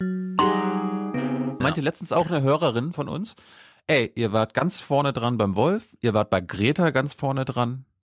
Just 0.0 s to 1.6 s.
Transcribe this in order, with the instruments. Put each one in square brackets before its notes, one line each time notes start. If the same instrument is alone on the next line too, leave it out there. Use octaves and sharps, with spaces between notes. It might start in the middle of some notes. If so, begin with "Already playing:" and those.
[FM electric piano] F#3
[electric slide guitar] G3 F#5 A#5 [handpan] D#4 G4 G#4 [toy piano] C6
[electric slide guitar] C#3 C4 [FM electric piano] B3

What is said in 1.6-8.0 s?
meinte letztens auch eine Hörerin von uns, ey, ihr wart ganz vorne dran beim Wolf, ihr wart bei Greta ganz vorne dran,